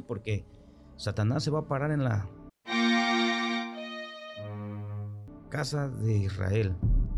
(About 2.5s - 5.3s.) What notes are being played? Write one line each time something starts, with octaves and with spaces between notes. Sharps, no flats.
A#3 F4 G5 D6 A#6 C#7
D#5
G#2